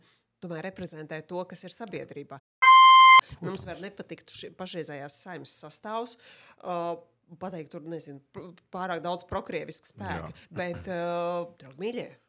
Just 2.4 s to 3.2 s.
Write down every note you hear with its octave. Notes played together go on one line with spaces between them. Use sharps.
C6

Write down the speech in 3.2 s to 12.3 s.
Protams. Mums var nepatikt pašreizējās saimnes sastāvs. Uh, pateikt, tur nezinu, pārāk daudz prokrievisku spēku, Jā. bet, uh, draugi, mīļie,